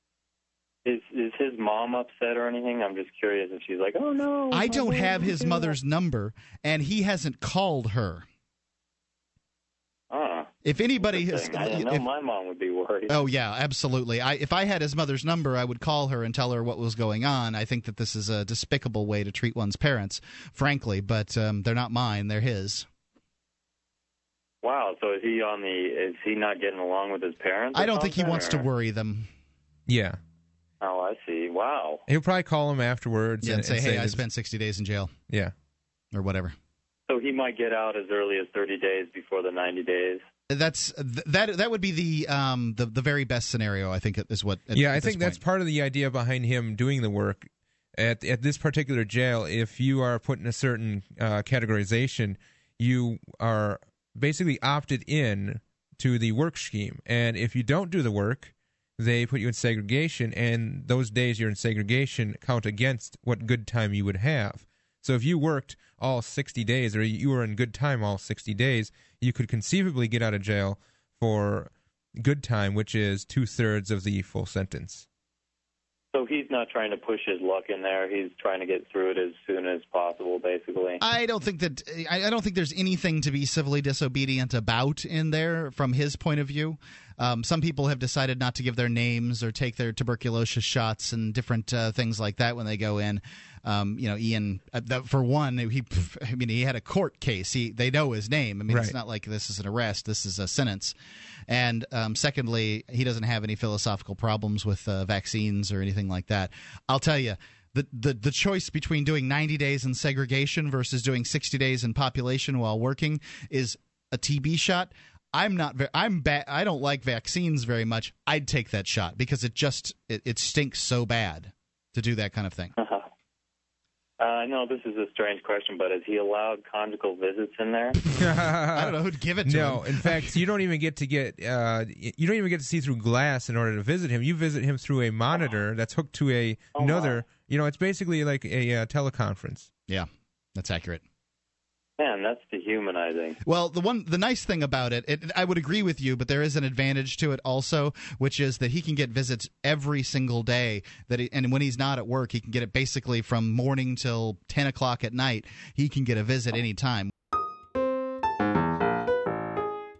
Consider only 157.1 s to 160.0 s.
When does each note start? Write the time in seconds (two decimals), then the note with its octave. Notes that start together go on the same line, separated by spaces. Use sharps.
157.33 D#6
157.75 C4
158.23 A5
158.40 G#2
158.55 E2
158.80 A#1
159.07 B4
159.26 A1
159.57 G#4